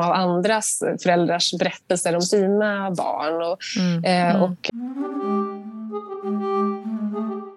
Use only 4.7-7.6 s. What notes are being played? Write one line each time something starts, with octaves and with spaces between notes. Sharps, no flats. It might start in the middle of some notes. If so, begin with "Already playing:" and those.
A#3
B3
C4
C#4
D4 G4
C#4
G#3 G4
A3
G#4
G4
G#3 G4
G4
G#3
A3
G#3
A3 G#4
G4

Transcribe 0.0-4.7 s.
av andras föräldrars berättelser om sina barn. Och, mm. Eh, mm. och